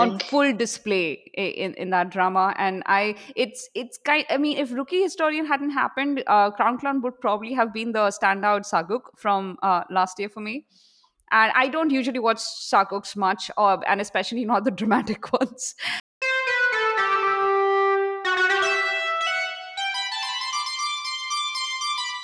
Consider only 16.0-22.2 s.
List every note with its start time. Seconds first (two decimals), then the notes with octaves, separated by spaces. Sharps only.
16.22 C5
16.47 B4
16.72 A4
16.97 G4
17.16 A4
17.23 G4
18.25 F#4
18.37 F#4
18.50 G4
18.62 E5
19.21 E5
19.27 F#5
19.77 G5
19.94 B5
20.12 A5
20.23 C6
20.29 B5
20.41 C6
20.53 D6
20.66 C6
20.79 D6
21.04 C6
21.30 D6
21.55 C6
21.81 D6
21.98 B5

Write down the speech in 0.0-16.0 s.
on full display in, in that drama and i it's it's kind i mean if rookie historian hadn't happened uh, crown clown would probably have been the standout sageuk from uh, last year for me and i don't usually watch sageuks much uh, and especially not the dramatic ones